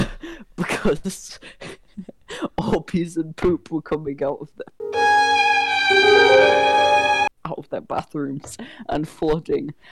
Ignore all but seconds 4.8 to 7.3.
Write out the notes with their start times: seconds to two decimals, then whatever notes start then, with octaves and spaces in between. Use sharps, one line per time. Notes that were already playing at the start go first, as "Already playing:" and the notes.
Already playing: G#4 A#4
4.94 A#4 G#5
5.68 G5
5.90 G4
6.02 G#4
6.15 A#4
6.28 C5
6.41 D5 G#5
6.78 D5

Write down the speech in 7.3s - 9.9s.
out of their bathrooms and flooding.